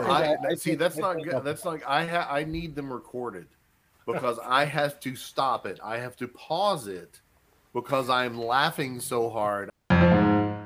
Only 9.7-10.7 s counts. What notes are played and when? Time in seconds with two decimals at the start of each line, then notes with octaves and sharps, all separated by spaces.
9.90 F2
10.01 F3
10.12 G#2